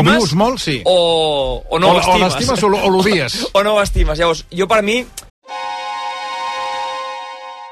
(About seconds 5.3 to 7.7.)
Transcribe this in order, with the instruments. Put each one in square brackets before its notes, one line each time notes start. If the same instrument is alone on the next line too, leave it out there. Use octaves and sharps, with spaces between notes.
[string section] C5 F#5 G#5 A#5 C6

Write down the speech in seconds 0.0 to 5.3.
O vius molt, sí. O, o no O- o l'estimes. o l'o- o l'odies. o no l'estimes. Llavors, jo per mi,